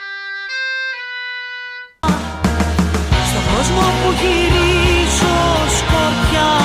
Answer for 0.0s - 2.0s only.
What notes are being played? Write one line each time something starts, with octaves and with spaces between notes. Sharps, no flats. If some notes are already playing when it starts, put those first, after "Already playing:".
Already playing: G4
C5
B4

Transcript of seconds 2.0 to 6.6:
στον κόσμο που γυρίζω σκόρπια